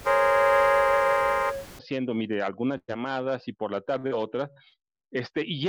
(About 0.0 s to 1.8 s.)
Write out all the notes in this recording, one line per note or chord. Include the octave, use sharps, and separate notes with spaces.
G#4 A#4 C5 C#5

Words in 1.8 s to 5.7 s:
haciendo, mire, algunas llamadas y por la tarde otras, este, y